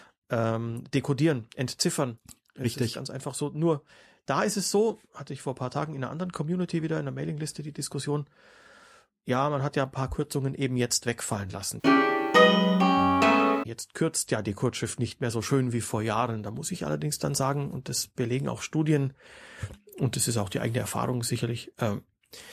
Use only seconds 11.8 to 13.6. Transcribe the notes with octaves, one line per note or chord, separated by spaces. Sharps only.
C#4 D4 E4 G4 G#4
F#3 G#3 B4 D#5 D#6
C#4 G4
F#2 D#5
G#3 A3 B3 C#5 E5 A#5